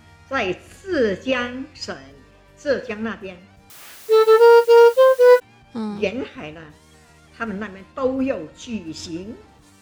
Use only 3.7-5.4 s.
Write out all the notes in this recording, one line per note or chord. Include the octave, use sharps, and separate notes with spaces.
A4
A4
A#4
A#4
C5
B4